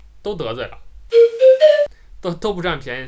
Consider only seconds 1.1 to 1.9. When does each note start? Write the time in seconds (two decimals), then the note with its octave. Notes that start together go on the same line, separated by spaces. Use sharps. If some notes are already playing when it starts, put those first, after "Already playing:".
1.12 A#4
1.40 C5
1.61 D#5
1.67 D5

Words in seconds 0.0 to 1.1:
都得罪了，